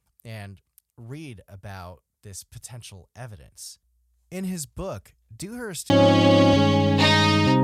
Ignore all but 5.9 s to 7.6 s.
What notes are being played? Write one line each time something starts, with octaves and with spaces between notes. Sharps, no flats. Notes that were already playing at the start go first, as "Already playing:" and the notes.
Already playing: G#2 F3 C4 C#4 D#4
G2 D#3 G#3
D#4
C3 G3 C4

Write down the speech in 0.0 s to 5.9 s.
and read about this potential evidence. In his book, Dewhurst